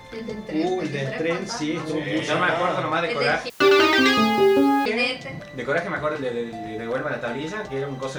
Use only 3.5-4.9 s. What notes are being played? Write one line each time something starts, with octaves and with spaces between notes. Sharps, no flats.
D4 G4
D4
D#4 E4
G4
C4
G#4
A3
G4
C#4